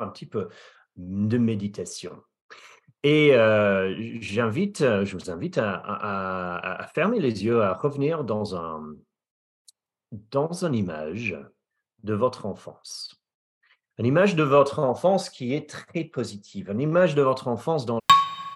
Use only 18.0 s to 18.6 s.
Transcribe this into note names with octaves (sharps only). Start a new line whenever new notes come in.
C#6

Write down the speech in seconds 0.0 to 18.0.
un petit peu de méditation. Et j'invite, je vous invite à, à, à, fermer les yeux, à revenir dans un, dans une image de votre enfance. Une image de votre enfance qui est très positive, une image de votre enfance dans